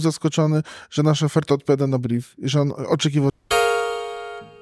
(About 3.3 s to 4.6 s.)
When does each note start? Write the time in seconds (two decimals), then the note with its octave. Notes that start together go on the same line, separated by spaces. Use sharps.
3.51 G#4 A#4 C#5 F5 G5 G#5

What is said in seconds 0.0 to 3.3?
zaskoczony, że nasza oferta odpowiada na brief i że on oczekiwał